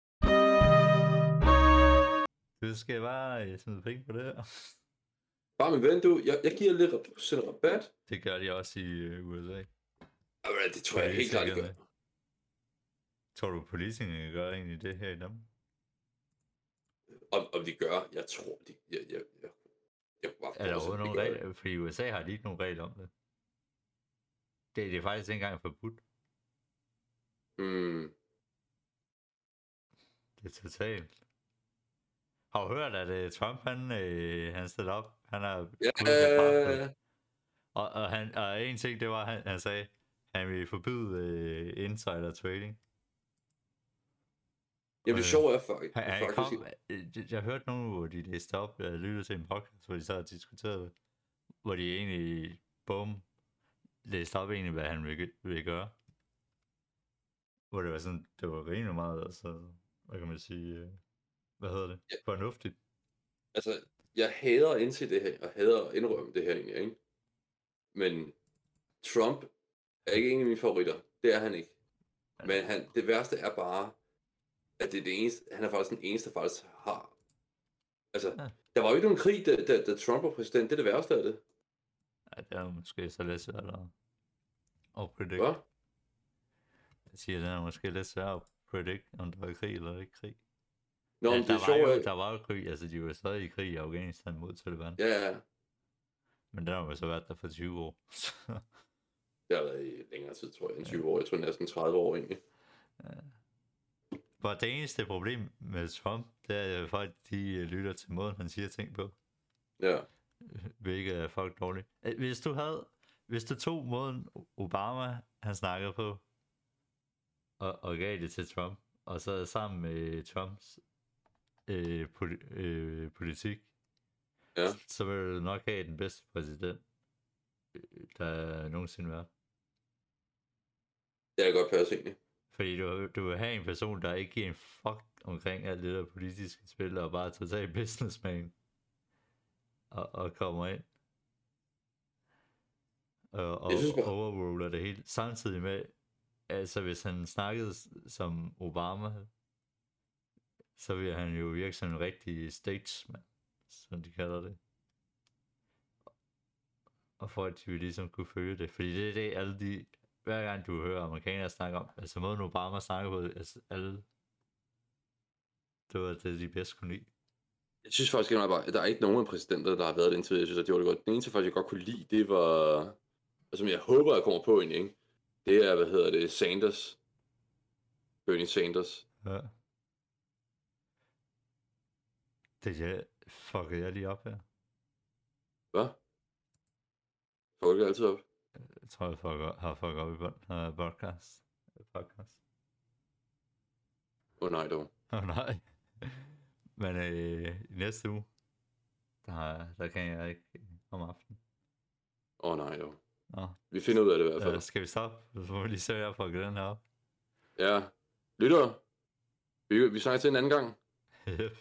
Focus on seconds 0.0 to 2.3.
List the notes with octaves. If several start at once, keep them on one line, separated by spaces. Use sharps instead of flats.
G3 C4 D#5
C3 D#3
C2 D#4 C#5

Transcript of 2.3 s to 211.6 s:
Du skal bare øh, smide penge på det her. Bare min ven, du. Jeg, jeg giver lidt rab- rabat. Det gør de også i øh, USA. Jamen, det tror jeg helt klart, de gør. Tror du, politikerne gør egentlig det her i Danmark? Om, om de gør, jeg tror, de... Jeg, jeg, jeg, jeg bare Er der overhovedet nogle regler? For i USA har de ikke nogen regler om det. Det, det er faktisk ikke engang forbudt. Mm, Det er totalt. Har du hørt, at uh, Trump, han, øh, han stillede op? Han har Ja, kraft, og, og, han, og en ting, det var, han, han sagde, han ville forbyde øh, insider trading. Jamen, det sjove er faktisk, Han, han faktisk kom, øh, jeg, jeg hørte nogen, hvor de læste op, jeg lyttede til en podcast, hvor de så diskuterede, hvor de egentlig, bum, læste op egentlig, hvad han ville, ville gøre. Hvor det var sådan, det var rimelig meget, altså, hvad kan man sige, øh, hvad hedder det, Ja. fornuftigt. altså, jeg hader at indse det her, og hader at indrømme det her egentlig, ikke? Men Trump er ikke en af mine favoritter. Det er han ikke. Men han, det værste er bare, at det er det eneste, han er faktisk den eneste, der faktisk har. Altså, Ja. der var jo ikke nogen krig, da, da, da Trump var præsident. Det er det værste af det. Ja, det er måske så lidt svært at, at predict. Hvad? Jeg siger, det er måske lidt svært at predict, om der var krig eller ikke krig. Nå, ja, men det der, er var sjovt, jo, at... der var jo krig, altså de var stadig i krig i Afghanistan mod Taliban. Ja. Ja, ja. Men den har jo så været der for 20 år. Det har været i længere tid, tror jeg, end 20 år. Jeg tror næsten 30 år egentlig. For det eneste problem med Trump, det er, at folk de øh, lytter til måden, han siger ting på. Ja. Hvilket er folk dårligt. Øh, Hvis du havde, hvis du tog måden Obama, han snakkede på, og, og gav det til Trump, og så sammen med Trumps øh, poli- øh, politik, Ja. så vil du nok have den bedste præsident, øh, der nogensinde været. Det er godt passe egentlig. Fordi du, du vil have en person, der ikke giver en fuck omkring alt det der politiske spil, og bare er total businessman. og, og kommer ind. Og, og synes overruler det hele. Samtidig med, altså hvis han snakkede som Obama, så vil han jo virke som en rigtig statesman, som de kalder det. Og folk, de vil ligesom kunne føle det. Fordi det er det, alle de... Hver gang du hører amerikanere snakke om, altså måden Obama snakker på, altså alle... Det var det, de bedst kunne lide. Jeg synes faktisk at der er ikke nogen af præsidenter, der har været det indtil. Jeg synes, at de gjorde det godt. Den eneste faktisk, jeg godt kunne lide, det var... Og som jeg håber, jeg kommer på egentlig, ikke? Det er, hvad hedder det, Sanders. Bernie Sanders. Ja. Det jeg, fuckede jeg lige op her. Hvad? Folk er altid op. Jeg tror, jeg fucker, har fucket op i uh, podcast. podcast. Åh oh, nej, dog. Åh oh, nej. Men øh, næste uge, der, der kan jeg ikke om aftenen. Åh oh, nej, dog. Nå, Vi finder ud af det i hvert fald. øh, skal vi stoppe? Så må vi lige for at gå den her op. Ja. Lytter. Vi, vi snakker til en anden gang.